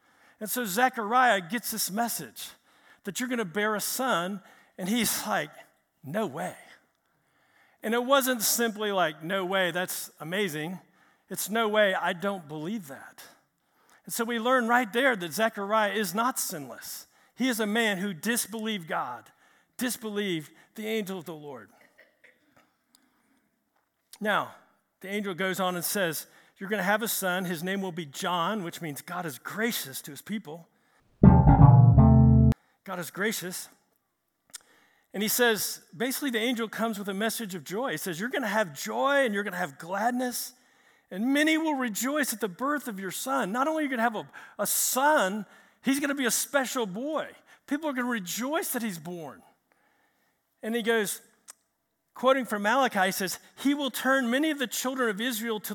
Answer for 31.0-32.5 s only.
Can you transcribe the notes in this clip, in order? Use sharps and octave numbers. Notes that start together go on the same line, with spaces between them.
D#2 C3 F3 G3
G1 A2 C#3 C#4
A#2 C#3 E3
D#2 C3 A3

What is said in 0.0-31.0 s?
And so Zechariah gets this message that you're going to bear a son, and he's like, no way. And it wasn't simply like, no way, that's amazing. It's no way, I don't believe that. And so we learn right there that Zechariah is not sinless. He is a man who disbelieved God, disbelieved the angel of the Lord. Now, the angel goes on and says, You're going to have a son. His name will be John, which means God is gracious to his people.